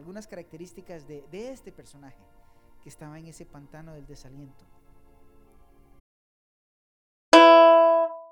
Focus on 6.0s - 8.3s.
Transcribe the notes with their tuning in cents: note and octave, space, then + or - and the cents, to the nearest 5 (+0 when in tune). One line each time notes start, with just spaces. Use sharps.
E4 +10 B4 +30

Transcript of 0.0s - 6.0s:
algunas características de, este personaje que estaba en ese pantano del desaliento.